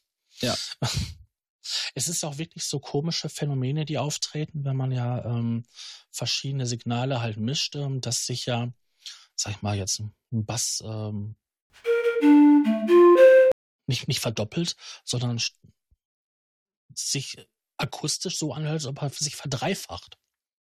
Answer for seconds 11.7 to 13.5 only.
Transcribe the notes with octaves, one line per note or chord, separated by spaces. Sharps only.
A#4
A#4
D4
A3
F4
C5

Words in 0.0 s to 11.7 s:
Ja. Es ist auch wirklich so komische Phänomene, die auftreten, wenn man ja ähm, verschiedene Signale halt mischt, ähm, dass sich ja, sag ich mal, jetzt ein Bass ähm,